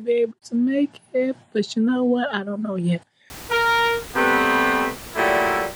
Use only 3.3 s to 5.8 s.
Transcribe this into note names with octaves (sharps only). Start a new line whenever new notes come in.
A#4
C3 G3 A3 B3
A#2 F#3 G3 A3 E4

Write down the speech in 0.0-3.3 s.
be able to make it. But you know what? I don't know yet.